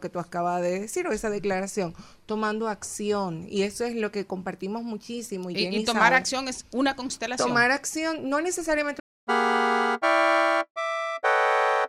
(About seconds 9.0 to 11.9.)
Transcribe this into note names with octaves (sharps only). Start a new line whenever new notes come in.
A#3 G4 G#4 F#5 B5 F6
E4 D5 E5 G5 C#6 F6
E5 D6
A4 B4 C#5 D#5 F#5 G5